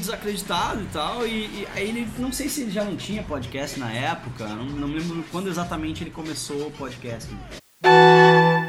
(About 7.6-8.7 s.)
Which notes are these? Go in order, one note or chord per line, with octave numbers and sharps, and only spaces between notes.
E3 F#4 A5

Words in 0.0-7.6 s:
desacreditado e tal, e, e aí ele, não sei se ele já não tinha podcast na época, não, não me lembro quando exatamente ele começou o podcast.